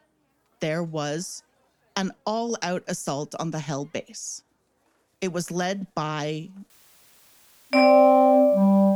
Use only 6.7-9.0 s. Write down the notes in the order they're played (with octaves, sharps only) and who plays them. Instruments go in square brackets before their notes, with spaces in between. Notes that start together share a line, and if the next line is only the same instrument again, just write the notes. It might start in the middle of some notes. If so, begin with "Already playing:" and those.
[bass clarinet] C4 [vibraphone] D5
[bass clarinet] G3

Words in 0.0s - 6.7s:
there was an all out assault on the HEL base. It was led by